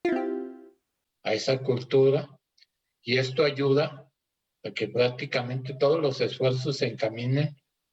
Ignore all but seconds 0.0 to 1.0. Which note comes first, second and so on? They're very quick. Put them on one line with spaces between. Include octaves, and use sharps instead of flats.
F4 E4 C4 G4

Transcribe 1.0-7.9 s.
a esa cultura y esto ayuda a que prácticamente todos los esfuerzos se encaminen